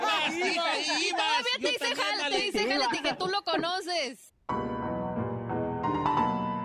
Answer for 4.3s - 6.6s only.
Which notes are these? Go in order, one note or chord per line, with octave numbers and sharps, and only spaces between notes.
C#2 B2 G3 A#3 B5 C#6
E2 B2 F#3
A#2 G3 A#3
E2 B2 G#3
D#2 D3 G3 A#5 C6
A#5 C6
A5 B5
B2 F#3 A#3 A5 B5